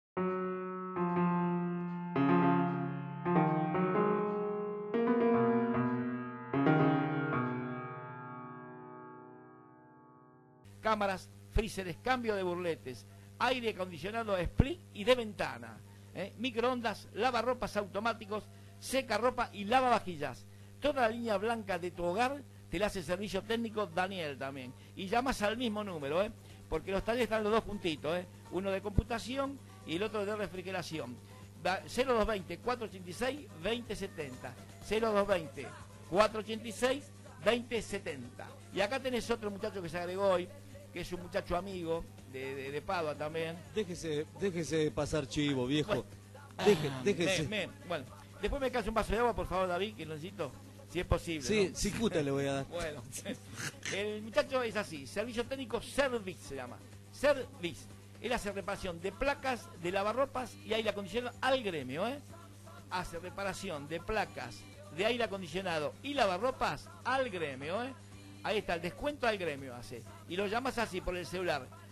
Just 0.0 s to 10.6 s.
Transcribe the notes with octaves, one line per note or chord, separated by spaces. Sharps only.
F#3
F3
F3
C#3
F3
C#3
F3
D#3
F#3
G#3
A#3
B3
A#3
B2
B2
C#3
D#3
C#3
B2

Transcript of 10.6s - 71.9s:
cámaras, freezeres, cambio de burletes, aire acondicionado split y de ventana, ¿eh? microondas, lavarropas automáticos, seca ropa y lavavajillas. Toda la línea blanca de tu hogar te la hace servicio técnico Daniel también. Y llamas al mismo número, ¿eh? porque los talleres están los dos puntitos, ¿eh? uno de computación y el otro de refrigeración. 0220 486 2070 0220 486 2070 y acá tenés otro muchacho que se agregó hoy que es un muchacho amigo de, de, Padua también. Déjese déjese pasar chivo viejo. Bueno, déjese. bueno después me cae un vaso de agua por favor David que lo necesito si es posible sí sí puta le voy a dar. Bueno el muchacho es así servicio técnico service se llama. Service él hace reparación de placas, de lavarropas y aire acondicionado al gremio, ¿eh? Hace reparación de placas, de aire acondicionado y lavarropas al gremio, ¿eh? Ahí está, el descuento al gremio hace. Y lo llamas así por el celular.